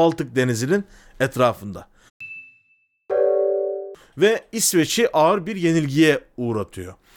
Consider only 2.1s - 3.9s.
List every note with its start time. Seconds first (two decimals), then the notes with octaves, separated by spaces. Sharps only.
2.20 E7
3.10 G4 A4 B4 C#5 D5 F#5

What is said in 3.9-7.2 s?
Ve İsveç'i ağır bir yenilgiye uğratıyor.